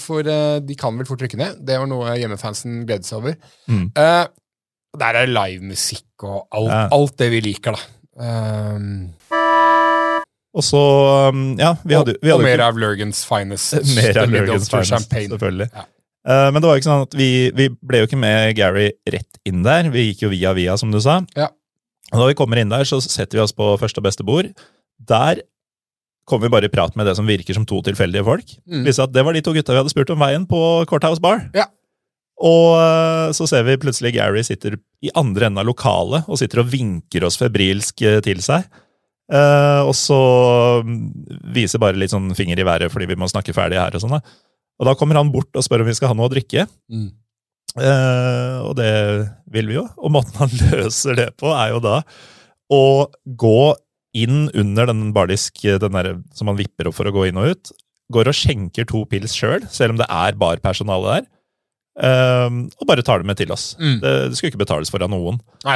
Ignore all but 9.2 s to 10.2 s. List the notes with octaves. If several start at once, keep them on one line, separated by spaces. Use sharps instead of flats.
E4 D5 B5